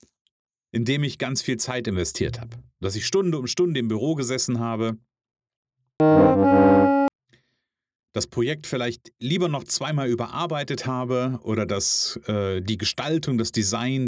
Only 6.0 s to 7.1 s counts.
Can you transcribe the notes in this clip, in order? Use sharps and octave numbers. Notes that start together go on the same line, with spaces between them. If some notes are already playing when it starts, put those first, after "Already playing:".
Already playing: D#3
G2
C4
G2
C#4
G2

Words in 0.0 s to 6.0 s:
indem ich ganz viel Zeit investiert habe. Dass ich Stunde um Stunde im Büro gesessen habe,